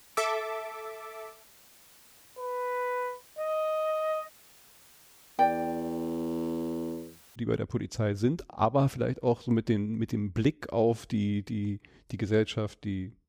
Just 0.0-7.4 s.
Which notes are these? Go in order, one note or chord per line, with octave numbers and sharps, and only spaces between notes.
A4 E5 D6
B4
D#5
E2 D5 G5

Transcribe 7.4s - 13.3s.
die bei der Polizei sind, aber vielleicht auch so mit, den, mit dem Blick auf die, die, die Gesellschaft, die